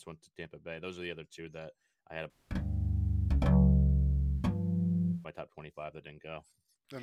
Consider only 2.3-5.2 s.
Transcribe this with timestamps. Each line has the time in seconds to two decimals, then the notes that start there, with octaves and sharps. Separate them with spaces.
2.51 D2 G2
3.30 C#2
3.42 C#2 F#3
4.44 G2 F3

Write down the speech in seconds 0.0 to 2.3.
went to Tampa Bay. Those are the other two that I had in